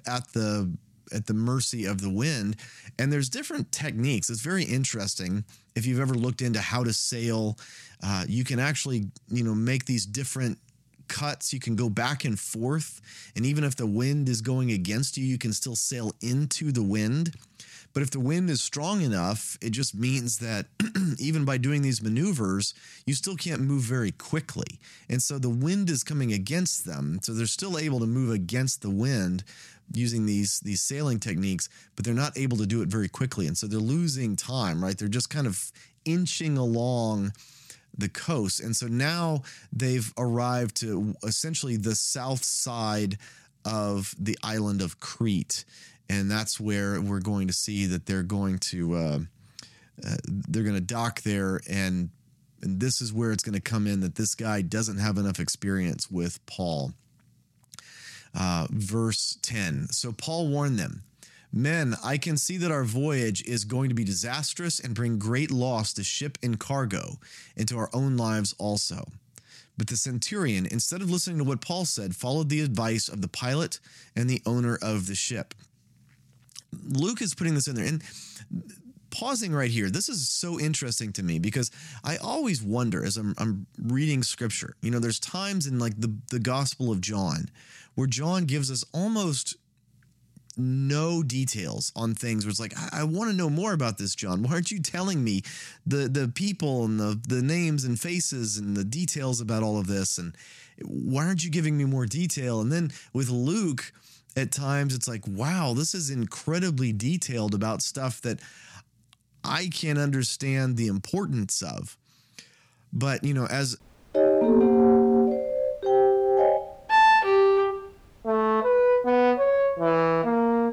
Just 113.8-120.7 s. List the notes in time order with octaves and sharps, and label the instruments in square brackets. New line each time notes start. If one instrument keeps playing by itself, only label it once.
[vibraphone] D#4 G4 C#5 D#5 G#5
A#3 B3 G4 A4
A#3 C#4 G4 C5 F#5
C5 D5
G4 C5 G5
C5 C#5 D#5 F5 G5 G#5
[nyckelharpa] A5
G4
[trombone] A3
B4
B3
C#5
E3
A#3